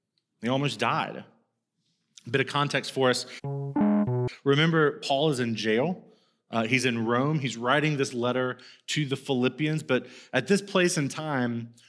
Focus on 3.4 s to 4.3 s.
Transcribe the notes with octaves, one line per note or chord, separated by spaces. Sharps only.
C#3
G#3 B3 D4
B2